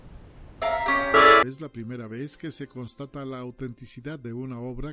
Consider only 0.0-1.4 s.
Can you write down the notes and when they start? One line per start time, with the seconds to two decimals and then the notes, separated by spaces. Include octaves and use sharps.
0.62 E5 F5 A#5
0.86 C#4 G4
1.14 C#4 E4 G#4 A4 D5 E5 F6